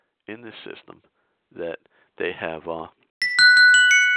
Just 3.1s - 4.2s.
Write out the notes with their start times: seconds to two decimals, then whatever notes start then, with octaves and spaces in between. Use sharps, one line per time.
3.22 B6
3.39 F#6
3.57 F#6
3.74 F#7
3.91 C#7